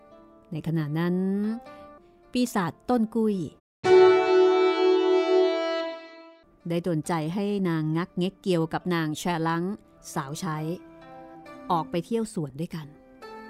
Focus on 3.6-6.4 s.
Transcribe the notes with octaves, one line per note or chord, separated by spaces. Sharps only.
E4 F#4 A4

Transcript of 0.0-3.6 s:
ในขณะนั้นปีศาจต้นกุย